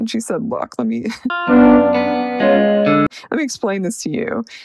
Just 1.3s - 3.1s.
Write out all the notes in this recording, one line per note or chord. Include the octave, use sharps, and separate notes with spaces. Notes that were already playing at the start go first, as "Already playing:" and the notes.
Already playing: F4
F#2 B3 D4
B3
G#3 C#4 F4
D3